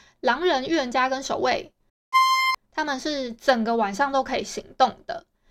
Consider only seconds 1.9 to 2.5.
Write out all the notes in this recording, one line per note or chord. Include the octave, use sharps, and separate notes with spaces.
C6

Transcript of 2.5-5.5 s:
他们是整个晚上都可以行动的，